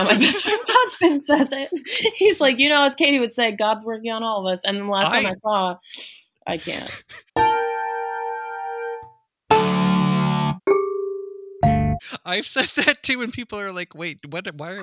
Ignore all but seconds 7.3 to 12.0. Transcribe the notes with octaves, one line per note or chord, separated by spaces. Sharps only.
A#4 G5 A5
D2 D3 F#3 A4
G4 G#4
G1 D2 A3 F5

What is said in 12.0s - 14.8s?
I've said that too, and people are like, "Wait, what? Why?